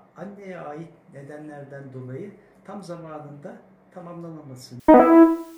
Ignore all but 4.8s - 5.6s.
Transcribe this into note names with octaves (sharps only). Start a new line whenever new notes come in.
D#4
B3
E4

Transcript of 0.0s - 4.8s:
anneye ait nedenlerden dolayı tam zamanında tamamlanmaması